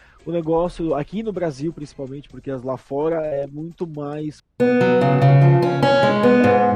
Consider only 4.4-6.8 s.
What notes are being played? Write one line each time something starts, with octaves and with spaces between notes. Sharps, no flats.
B3
F#3
C#3
C#3
F3
C#4
C#4
G#3
B3
G#2